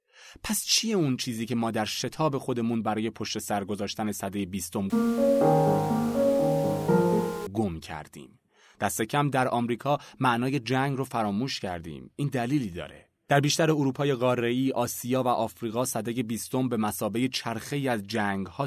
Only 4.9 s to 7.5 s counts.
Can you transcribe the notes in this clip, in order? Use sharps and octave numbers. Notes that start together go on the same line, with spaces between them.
A#3
C#4
D#3 G#4
G#2
A#3
C#4
D#3
G#2
F3 A#4
G#3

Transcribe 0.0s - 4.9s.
پس چیه اون چیزی که ما در شتاب خودمون برای پشت سر گذاشتن صده بیستم